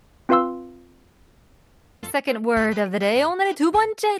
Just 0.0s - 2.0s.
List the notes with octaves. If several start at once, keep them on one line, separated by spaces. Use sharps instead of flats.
C4 F4 B4 F5 C6 E6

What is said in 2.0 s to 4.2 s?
second word of the day. 오늘의 두 번째